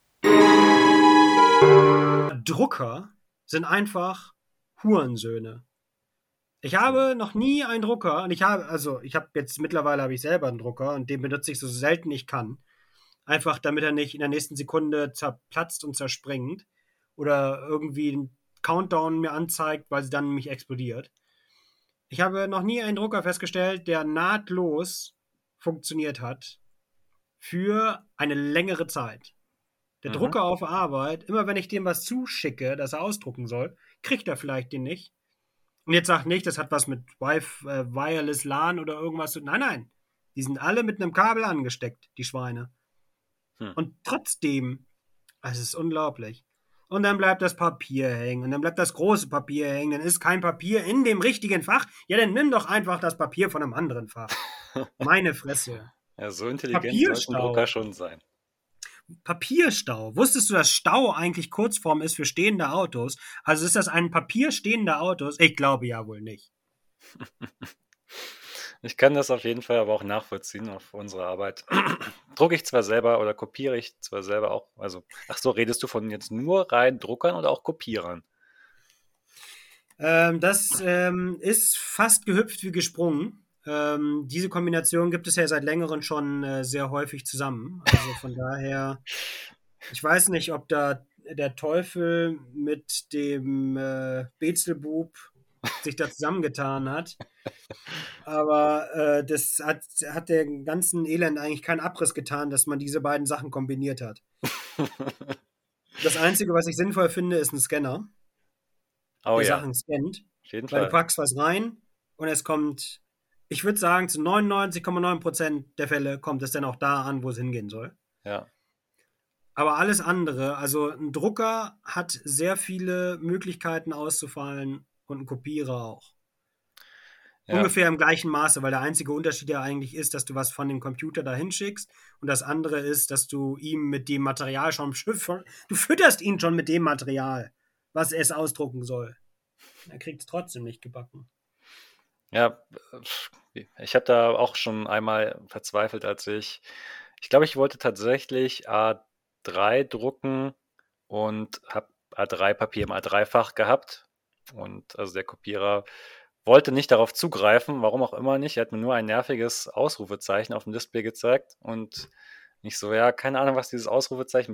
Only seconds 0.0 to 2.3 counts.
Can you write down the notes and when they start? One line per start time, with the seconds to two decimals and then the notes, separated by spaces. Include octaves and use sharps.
0.24 G#3 D#4 G4 G#4 A#6
0.40 G#5 B5
1.37 A#4
1.62 D3 G4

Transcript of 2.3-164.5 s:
Drucker sind einfach Hurensöhne. Ich habe noch nie einen Drucker und ich habe, also ich habe jetzt mittlerweile habe ich selber einen Drucker und den benutze ich so selten ich kann. Einfach damit er nicht in der nächsten Sekunde zerplatzt und zerspringt oder irgendwie einen Countdown mir anzeigt, weil sie dann nämlich explodiert. Ich habe noch nie einen Drucker festgestellt, der nahtlos funktioniert hat für eine längere Zeit. Der mhm. Drucker auf Arbeit, immer wenn ich dem was zuschicke, dass er ausdrucken soll, kriegt er vielleicht den nicht und jetzt sagt nicht, das hat was mit Wi äh, Wireless LAN oder irgendwas zu Nein, nein. Die sind alle mit einem Kabel angesteckt, die Schweine. Hm. Und trotzdem, es ist unglaublich. Und dann bleibt das Papier hängen. Und dann bleibt das große Papier hängen. Dann ist kein Papier in dem richtigen Fach. Ja, dann nimm doch einfach das Papier von einem anderen Fach. Meine Fresse. Ja, so intelligent sollte ein Drucker schon sein. Papierstau. Wusstest du, dass Stau eigentlich Kurzform ist für stehende Autos? Also ist das ein Papier stehender Autos? Ich glaube ja wohl nicht. Ich kann das auf jeden Fall aber auch nachvollziehen auf unsere Arbeit. Drucke ich zwar selber oder kopiere ich zwar selber auch. Also, ach so, redest du von jetzt nur rein Druckern oder auch Kopierern? Ähm, das ähm, ist fast gehüpft wie gesprungen. Ähm, diese Kombination gibt es ja seit längerem schon äh, sehr häufig zusammen. Also von daher, ich weiß nicht, ob da der Teufel mit dem äh, Bezelbub sich da zusammengetan hat. Aber äh, das hat, hat der ganzen Elend eigentlich keinen Abriss getan, dass man diese beiden Sachen kombiniert hat. das Einzige, was ich sinnvoll finde, ist ein Scanner. Oh der ja, Sachen scannt. auf jeden Weil du packst was rein und es kommt, ich würde sagen, zu 99,9% der Fälle kommt es dann auch da an, wo es hingehen soll. Ja, Aber alles andere, also ein Drucker hat sehr viele Möglichkeiten auszufallen und ein Kopierer auch. ja, Ungefähr im gleichen Maße, weil der einzige Unterschied ja eigentlich ist, dass du was von dem Computer dahin schickst und das andere ist, dass du ihm mit dem Material schon, du fütterst ihn schon mit dem Material, was es ausdrucken soll. Er kriegt es trotzdem nicht gebacken. Ja. Ich habe da auch schon einmal verzweifelt, als ich, ich glaube, ich wollte tatsächlich A3 drucken und habe A3-Papier im A3-Fach gehabt. Und also der Kopierer wollte nicht darauf zugreifen, warum auch immer nicht. Er hat mir nur ein nerviges Ausrufezeichen auf dem Display gezeigt und nicht so, ja, keine Ahnung, was dieses Ausrufezeichen